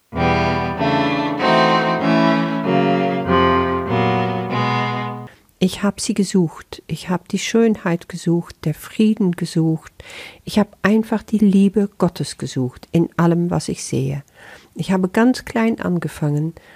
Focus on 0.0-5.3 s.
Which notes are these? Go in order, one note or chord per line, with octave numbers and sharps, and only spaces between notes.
E2 B2 G3 B3
C#3 E3 A3 D4
E3 A3 C4 D#4 F#4
E3 A3 C#4 E4
C#3 F#3 A#3
F2 C3 F3
A#2 F#3 B3
B2 G#3 B3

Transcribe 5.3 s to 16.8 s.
Ich habe sie gesucht, ich habe die Schönheit gesucht, der Frieden gesucht, ich habe einfach die Liebe Gottes gesucht in allem, was ich sehe. Ich habe ganz klein angefangen